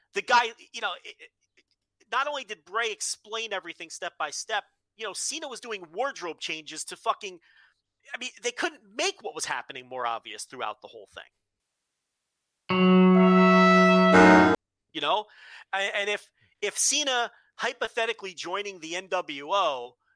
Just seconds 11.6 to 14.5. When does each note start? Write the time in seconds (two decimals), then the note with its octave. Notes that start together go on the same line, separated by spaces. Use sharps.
12.70 F#3
13.17 E5
14.13 F#2 A2 D#4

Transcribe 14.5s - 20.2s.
You know, and if if Cena hypothetically joining the NWO,